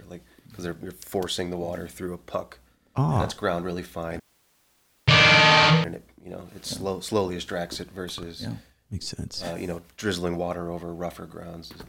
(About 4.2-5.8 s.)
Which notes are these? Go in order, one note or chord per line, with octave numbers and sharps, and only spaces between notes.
D#3 D4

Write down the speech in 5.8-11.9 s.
and it you know it slow slowly extracts it versus Yeah. makes sense uh, you know drizzling water over rougher grounds is